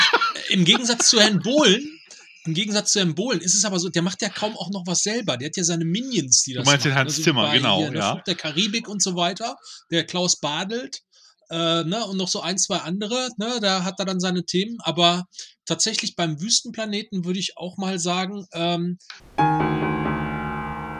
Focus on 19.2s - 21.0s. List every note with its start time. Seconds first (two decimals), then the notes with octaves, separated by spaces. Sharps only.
19.38 D#3 G#5
19.60 D2
19.82 D2
20.05 D2